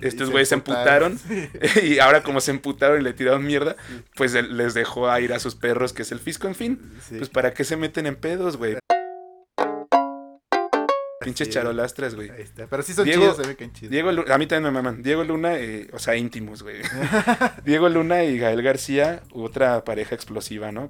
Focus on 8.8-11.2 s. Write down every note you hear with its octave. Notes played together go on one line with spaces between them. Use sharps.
F#4 F5
D3 F3 G#3
C#4 F5 B5
F4 G4
A3 D4 G4
C#5